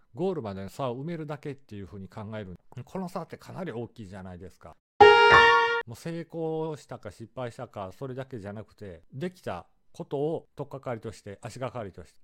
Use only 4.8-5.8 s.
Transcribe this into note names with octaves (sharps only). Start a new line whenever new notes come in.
G#4 A#4
C#6 A6 A#6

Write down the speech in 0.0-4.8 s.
ゴールまでの差を埋めるだけっていうふうに考える。この差ってかなり大きいじゃないですか。